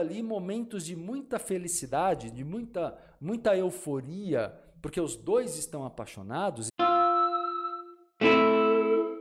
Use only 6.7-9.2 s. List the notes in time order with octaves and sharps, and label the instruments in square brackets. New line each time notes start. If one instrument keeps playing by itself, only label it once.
[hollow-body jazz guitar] F4 [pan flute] E6
[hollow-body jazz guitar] A3 C4 E4 [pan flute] A4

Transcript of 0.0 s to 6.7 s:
ali momentos de muita felicidade, de muita, muita euforia, porque os dois estão apaixonados,